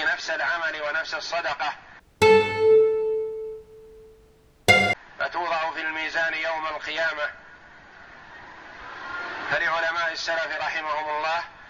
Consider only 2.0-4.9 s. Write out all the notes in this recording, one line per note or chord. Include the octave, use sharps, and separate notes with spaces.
A4
F5